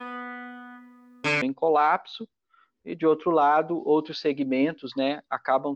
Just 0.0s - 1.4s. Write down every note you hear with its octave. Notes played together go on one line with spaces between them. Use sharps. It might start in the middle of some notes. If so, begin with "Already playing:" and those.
Already playing: B3
D3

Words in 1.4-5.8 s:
em colapso, e de outro lado, outros segmentos, né, acabam